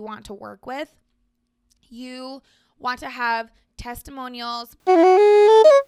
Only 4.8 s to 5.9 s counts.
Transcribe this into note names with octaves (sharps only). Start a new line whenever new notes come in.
F#4
E4
F#4
G#4
A4
D#5
C#5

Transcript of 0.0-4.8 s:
want to work with, you want to have testimonials,